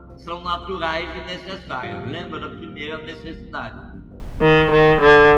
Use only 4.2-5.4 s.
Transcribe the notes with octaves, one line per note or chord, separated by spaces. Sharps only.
D#3
D#3
D3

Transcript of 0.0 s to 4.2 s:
são naturais e necessárias. Lembra da primeira necessidade?